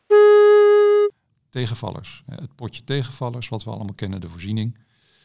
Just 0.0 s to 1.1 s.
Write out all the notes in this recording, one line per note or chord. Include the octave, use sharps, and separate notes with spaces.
G#4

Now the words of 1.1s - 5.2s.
Tegenvallers, het potje tegenvallers, wat we allemaal kennen, de voorziening,